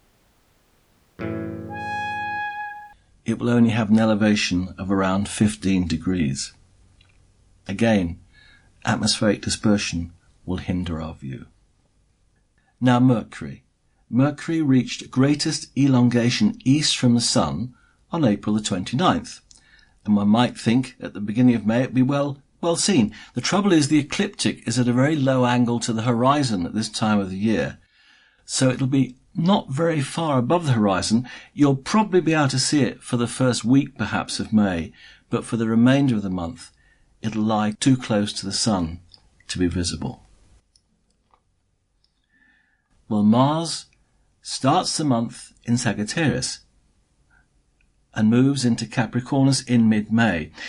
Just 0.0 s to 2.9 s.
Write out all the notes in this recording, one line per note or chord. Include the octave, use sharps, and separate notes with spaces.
F#2 A2 E3
G#5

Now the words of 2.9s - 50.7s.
it will only have an elevation of around 15 degrees. Again, atmospheric dispersion will hinder our view. Now Mercury. Mercury reached greatest elongation east from the Sun on April the 29th. And one might think at the beginning of May it'd be well, well seen. The trouble is the ecliptic is at a very low angle to the horizon at this time of the year. So it'll be not very far above the horizon. You'll probably be able to see it for the first week perhaps of May, but for the remainder of the month, it'll lie too close to the sun to be visible. Well, Mars starts the month in Sagittarius and moves into Capricornus in mid-May.